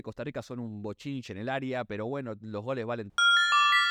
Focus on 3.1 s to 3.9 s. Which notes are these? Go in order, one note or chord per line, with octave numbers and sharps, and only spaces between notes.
F6
A6
D6
B6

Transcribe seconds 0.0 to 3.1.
Costa Rica son un bochinche en el área, pero bueno, los goles valen